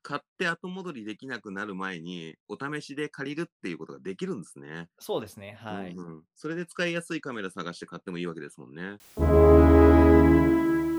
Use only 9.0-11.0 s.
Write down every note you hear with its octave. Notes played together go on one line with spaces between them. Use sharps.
D#2 C#3 G#3 E4